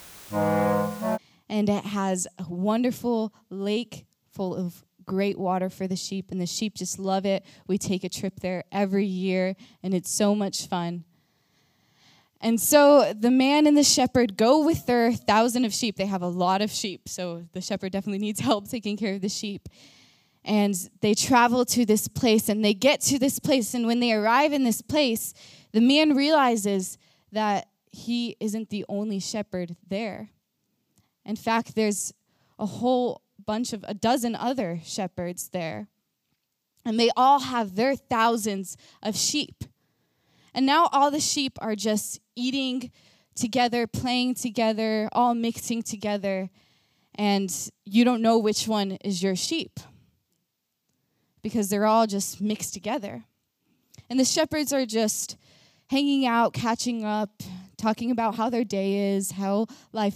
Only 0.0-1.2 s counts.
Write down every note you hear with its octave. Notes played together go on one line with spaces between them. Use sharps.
G#2 E3 G#3
B2 F#3 A3